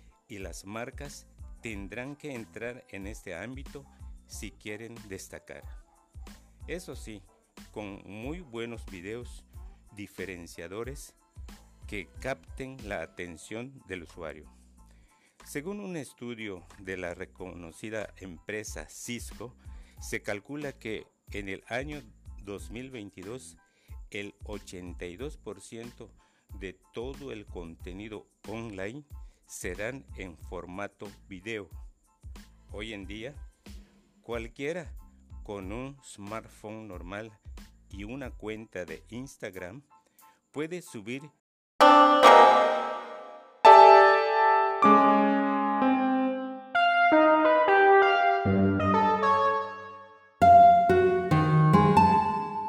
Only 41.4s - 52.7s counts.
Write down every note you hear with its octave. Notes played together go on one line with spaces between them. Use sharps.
C4 D4
B2 G#3 A#3 C4
G4 A4 D5 E5 G#5 A5
G#3 C#4 D6
C4
F5
D#4
B4
G4
F5
G2
D#5
A4
C#5
F5
F#4
D#3
G#3
A5